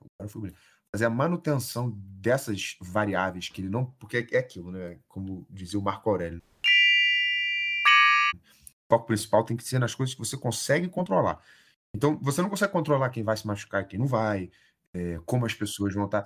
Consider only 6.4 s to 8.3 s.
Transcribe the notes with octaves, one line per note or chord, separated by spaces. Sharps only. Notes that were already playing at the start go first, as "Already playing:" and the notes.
B6 D7 F7
D6 G#6 A#6 C#7 D#7 F#7